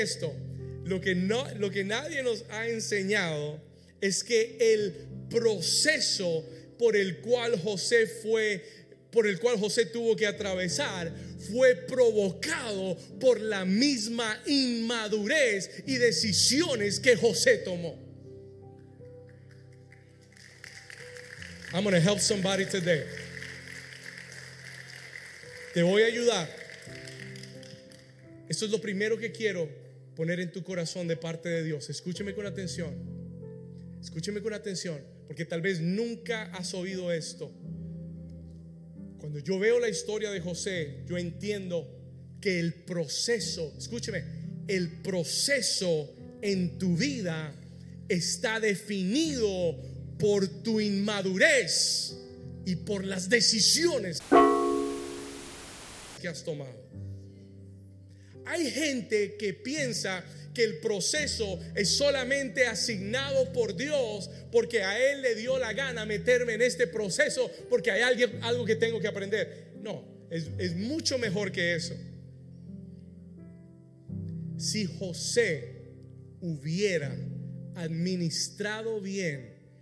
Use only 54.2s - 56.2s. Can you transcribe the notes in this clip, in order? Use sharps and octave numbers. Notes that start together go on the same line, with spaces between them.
C#4 F4 G#4 A#4 F5 C#6